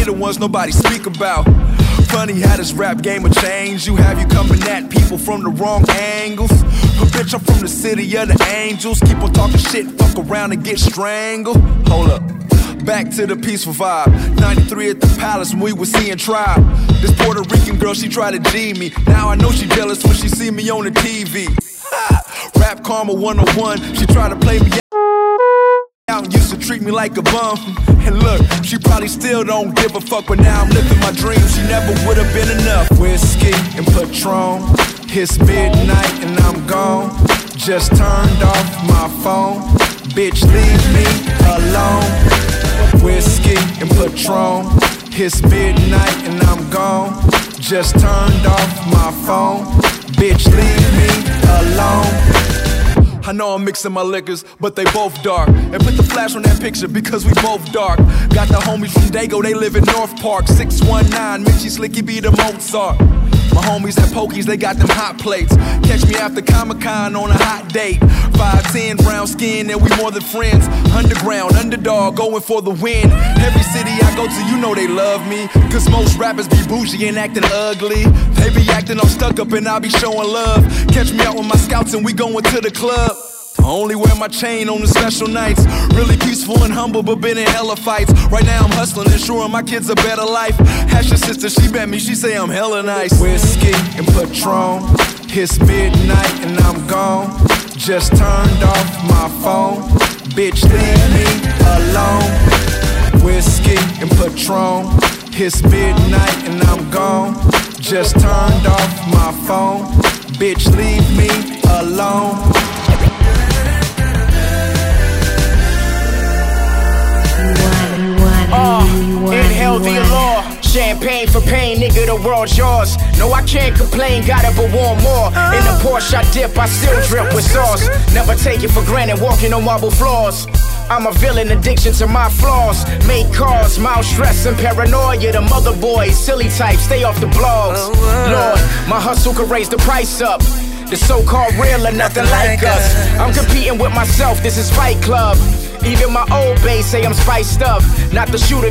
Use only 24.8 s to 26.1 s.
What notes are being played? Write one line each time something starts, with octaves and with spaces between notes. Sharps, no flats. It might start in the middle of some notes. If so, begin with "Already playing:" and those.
G#4
B4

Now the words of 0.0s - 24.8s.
the ones nobody speak about. Funny how this rap game will change you. Have you coming at people from the wrong angles? But bitch, I'm from the city of the angels. Keep on talking shit, fuck around and get strangled. Hold up. Back to the peaceful vibe. 93 at the palace when we was seeing tribe. This Puerto Rican girl, she tried to G me. Now I know she jealous when she see me on the TV. Rap Karma 101. She tried to play me